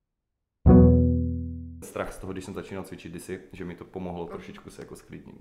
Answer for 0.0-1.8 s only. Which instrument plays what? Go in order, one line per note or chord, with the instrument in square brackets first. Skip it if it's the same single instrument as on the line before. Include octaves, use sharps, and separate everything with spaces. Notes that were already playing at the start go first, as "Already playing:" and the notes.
[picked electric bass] E2 B2 F#3 B3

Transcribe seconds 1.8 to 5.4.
strach z toho, když jsem začínal cvičit kdysi, že mi to pomohlo trošičku se jako sklidnit.